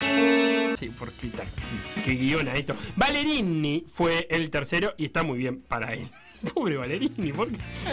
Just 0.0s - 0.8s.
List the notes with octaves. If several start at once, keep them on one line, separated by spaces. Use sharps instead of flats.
A3 C#4
A#3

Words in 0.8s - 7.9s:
Sí, porque tal. Qué guiona esto. Valerini fue el tercero y está muy bien para él. Pobre Valerini, ¿por qué?